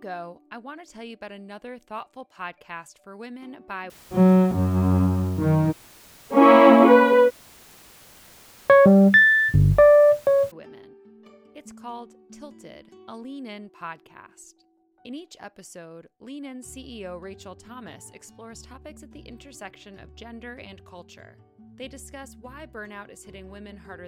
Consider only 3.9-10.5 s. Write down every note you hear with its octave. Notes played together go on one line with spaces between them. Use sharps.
F#3
F#2
D#3
A#3 C#4 E4
B4
C#5
G3
A6
G1
D5
C#5